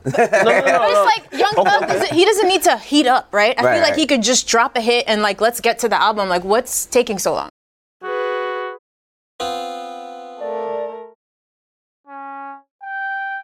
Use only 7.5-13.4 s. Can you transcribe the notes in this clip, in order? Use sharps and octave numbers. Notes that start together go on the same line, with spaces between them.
F#4 G#4 B4
B3 C4 F4
A3 A#4 D5
C#4
G5